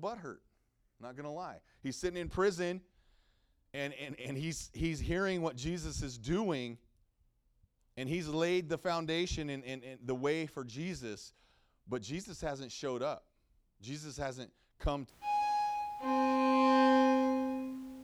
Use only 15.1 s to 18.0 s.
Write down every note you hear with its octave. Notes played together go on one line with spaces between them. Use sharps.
G#5
C4 G#5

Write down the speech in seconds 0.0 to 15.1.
butthurt. Not gonna lie. He's sitting in prison and, and, and he's he's hearing what Jesus is doing, and he's laid the foundation and, and, and the way for Jesus, but Jesus hasn't showed up. Jesus hasn't come